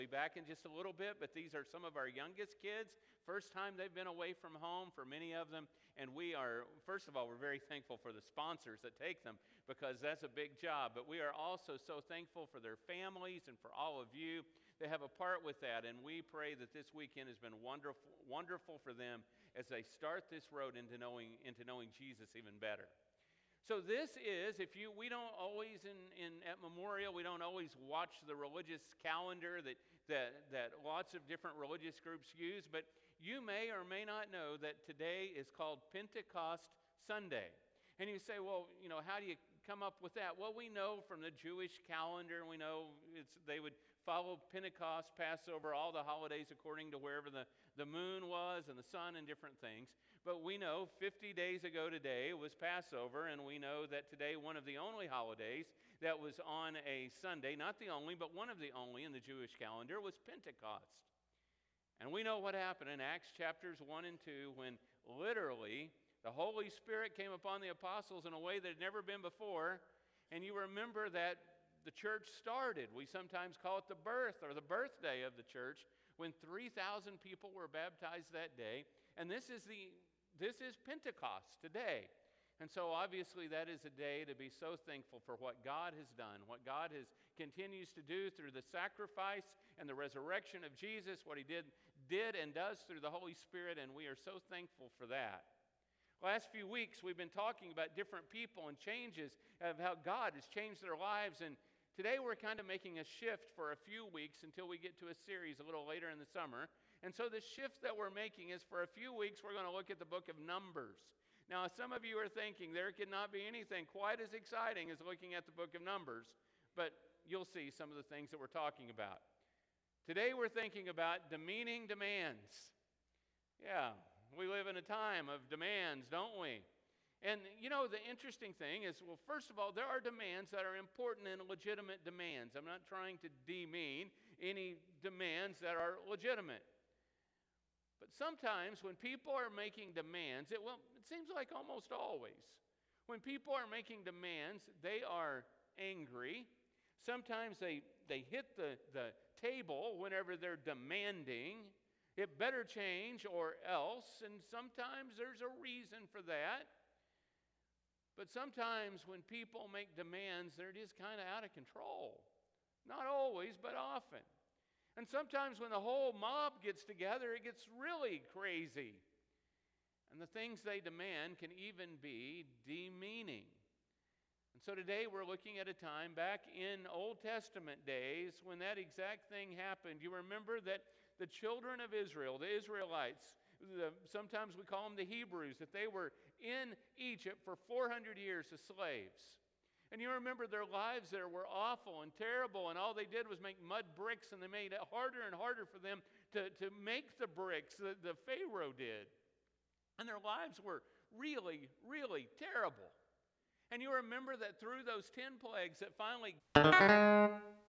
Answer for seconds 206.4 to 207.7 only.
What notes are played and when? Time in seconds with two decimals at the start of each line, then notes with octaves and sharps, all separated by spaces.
206.56 D3
206.64 D#3
206.72 F#4
206.81 G3
206.89 G#3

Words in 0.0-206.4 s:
back in just a little bit, but these are some of our youngest kids. First time they've been away from home for many of them. And we are, first of all, we're very thankful for the sponsors that take them because that's a big job. But we are also so thankful for their families and for all of you that have a part with that. And we pray that this weekend has been wonderful, wonderful for them as they start this road into knowing, into knowing Jesus even better. So this is, if you, we don't always in, in at Memorial, we don't always watch the religious calendar that, that, that lots of different religious groups use, but you may or may not know that today is called Pentecost Sunday. And you say, well, you know, how do you come up with that? Well, we know from the Jewish calendar, we know it's they would follow Pentecost, Passover, all the holidays according to wherever the, the moon was and the sun and different things. But we know 50 days ago today was Passover, and we know that today one of the only holidays that was on a Sunday, not the only, but one of the only in the Jewish calendar, was Pentecost. And we know what happened in Acts chapters 1 and 2 when literally the Holy Spirit came upon the apostles in a way that had never been before. And you remember that the church started. We sometimes call it the birth or the birthday of the church when 3,000 people were baptized that day. And this is, the, this is Pentecost today. And so, obviously, that is a day to be so thankful for what God has done, what God has continues to do through the sacrifice and the resurrection of Jesus, what He did, did and does through the Holy Spirit, and we are so thankful for that. Last few weeks, we've been talking about different people and changes of how God has changed their lives, and Today, we're kind of making a shift for a few weeks until we get to a series a little later in the summer. And so, the shift that we're making is for a few weeks, we're going to look at the book of Numbers. Now, some of you are thinking there could not be anything quite as exciting as looking at the book of Numbers, but you'll see some of the things that we're talking about. Today, we're thinking about demeaning demands. Yeah, we live in a time of demands, don't we? And you know, the interesting thing is, well, first of all, there are demands that are important and legitimate demands. I'm not trying to demean any demands that are legitimate. But sometimes when people are making demands, it, well, it seems like almost always, when people are making demands, they are angry. Sometimes they, they hit the, the table whenever they're demanding. It better change or else. And sometimes there's a reason for that. But sometimes when people make demands, they're just kind of out of control. Not always, but often. And sometimes when the whole mob gets together, it gets really crazy. And the things they demand can even be demeaning. And so today we're looking at a time back in Old Testament days when that exact thing happened. You remember that the children of Israel, the Israelites, the, sometimes we call them the Hebrews, that they were in Egypt for 400 years as slaves. And you remember their lives there were awful and terrible, and all they did was make mud bricks, and they made it harder and harder for them to, to make the bricks that the Pharaoh did. And their lives were really, really terrible. And you remember that through those 10 plagues that finally